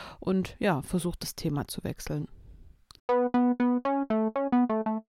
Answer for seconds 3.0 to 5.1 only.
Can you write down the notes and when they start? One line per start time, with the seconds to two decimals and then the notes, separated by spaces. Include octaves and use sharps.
3.09 B3
3.34 B3
3.60 B3
3.85 C#4
4.10 A3
4.36 C#4
4.52 B3
4.69 A3
4.86 A3